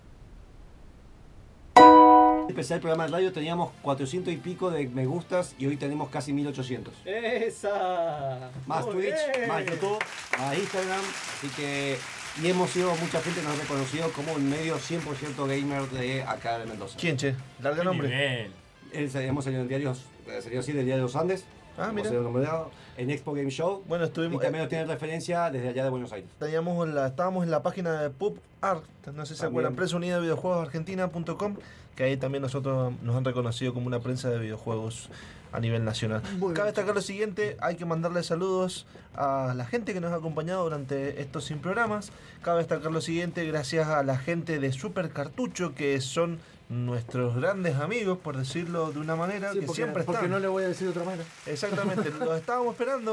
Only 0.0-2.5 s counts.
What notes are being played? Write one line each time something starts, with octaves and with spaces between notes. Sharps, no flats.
D#4 B4 F#5 B5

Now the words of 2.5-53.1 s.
empezar el programa de radio teníamos 400 y pico de me gustas y hoy tenemos casi 1800. ¡Esa! Más Muy Twitch, bien. más YouTube, más Instagram. Así que. Y hemos sido, mucha gente nos ha reconocido como un medio 100% gamer de acá de Mendoza. ¿Quién, che? Larga nombre. nivel. El- hemos salido en diarios, eh, salido así del Diario de los Andes. Ah, mira. nombrado en Expo Game Show. Bueno, Y estuvimos. también eh, nos tienen referencia desde allá de Buenos Aires. Teníamos la, estábamos en la página de Pub Art, no sé si se También. acuerdan, Prensa Unida de Videojuegos Argentina.com, que ahí también nosotros nos han reconocido como una prensa de videojuegos a nivel nacional. Muy Cabe bien, destacar lo siguiente, hay que mandarle saludos a la gente que nos ha acompañado durante estos 100 programas. Cabe destacar lo siguiente, gracias a la gente de Super Cartucho, que son nuestros grandes amigos, por decirlo de una manera, Sí, que porque, siempre porque están. no le voy a decir de otra manera. Exactamente, los estábamos esperando